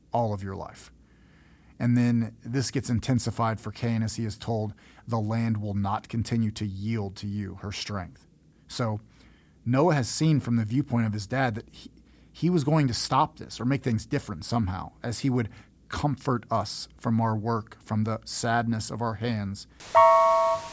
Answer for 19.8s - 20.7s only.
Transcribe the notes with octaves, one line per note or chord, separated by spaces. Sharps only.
E5 A#5 C#6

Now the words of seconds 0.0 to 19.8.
all of your life. And then this gets intensified for Cain as he is told, the land will not continue to yield to you her strength. So Noah has seen from the viewpoint of his dad that he, he was going to stop this or make things different somehow, as he would comfort us from our work, from the sadness of our hands,